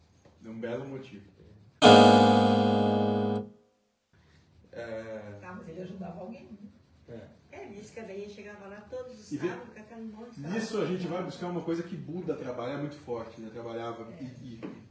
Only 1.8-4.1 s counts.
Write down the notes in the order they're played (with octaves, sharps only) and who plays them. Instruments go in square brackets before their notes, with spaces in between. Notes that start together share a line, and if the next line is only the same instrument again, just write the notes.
[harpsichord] G#2 G#3 A#3 B3 D4 D#4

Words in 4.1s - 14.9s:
É, Tá, mas ele ajudava alguém. É, disse que a velhinha chegava lá todos os E vê- sábados com aquele monte de Nisso a gente vai buscar uma coisa que Buda trabalha muito forte, né? Trabalhava e, e